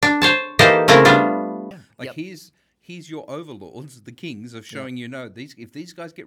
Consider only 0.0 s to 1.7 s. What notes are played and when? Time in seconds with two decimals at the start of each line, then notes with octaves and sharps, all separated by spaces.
0.03 D4
0.22 C5 C#5 A5
0.59 E3 A#3 D#4 G4 A4 C5
0.88 C#3 A3 A#3 C4 E4 A#4
1.05 G3 B3 D4 F4